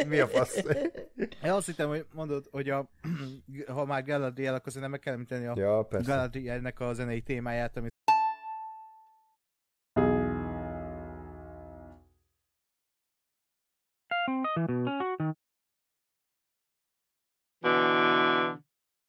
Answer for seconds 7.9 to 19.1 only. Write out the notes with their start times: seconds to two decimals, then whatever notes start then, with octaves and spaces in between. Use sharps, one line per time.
8.08 A5
9.96 B1 E2 G#4
14.11 F5
14.28 C4
14.44 D#5
14.56 E3
14.69 B2
14.87 C#4
15.00 F#4
15.20 D#3
17.63 B2 D3 E3